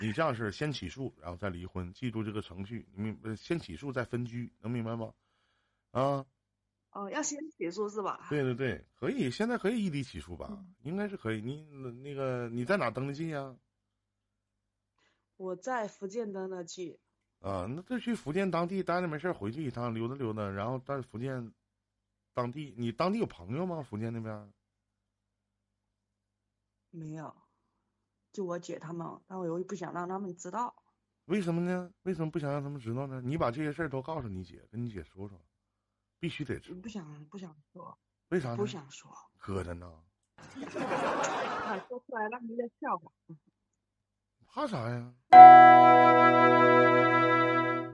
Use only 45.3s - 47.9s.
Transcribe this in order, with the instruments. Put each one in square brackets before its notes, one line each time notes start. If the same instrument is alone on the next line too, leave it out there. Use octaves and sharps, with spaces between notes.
[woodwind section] B2 E4 [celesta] F#5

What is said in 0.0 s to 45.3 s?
你这样是先起诉，然后再离婚，记住这个程序。你明呃先起诉再分居，能明白吗？啊，哦，要先起诉是吧？对对对，可以，现在可以异地起诉吧？嗯应该是可以。你那个你在哪登的记呀、我在福建登的记，啊？那就去福建当地待着没事儿回去一趟溜达溜达，然后在福建当地，你当地有朋友吗？福建那边？没有，就我姐他们，但我又不想让他们知道。为什么呢？为什么不想让他们知道呢？你把这些事儿都告诉你姐，跟你姐说说，必须得知道。不想不想说，为啥呢？不想说，磕碜呢？怕说出来让人家笑话。怕啥呀？